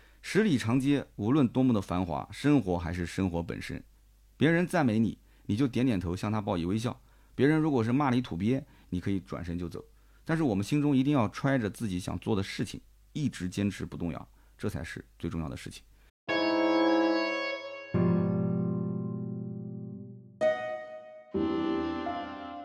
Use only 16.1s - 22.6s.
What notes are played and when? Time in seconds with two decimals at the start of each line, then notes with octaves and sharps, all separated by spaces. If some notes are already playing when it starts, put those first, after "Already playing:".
16.29 G#2 E4 C#5
17.94 G#2 B2 F3 G3
20.41 D#5 F#5
21.34 E2 G3 C4 D4
22.06 F5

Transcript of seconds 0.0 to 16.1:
十里长街，无论多么的繁华，生活还是生活本身。别人赞美你，你就点点头，向他报以微笑。别人如果是骂你土鳖，你可以转身就走。但是我们心中一定要揣着自己想做的事情，一直坚持不动摇，这才是最重要的事情。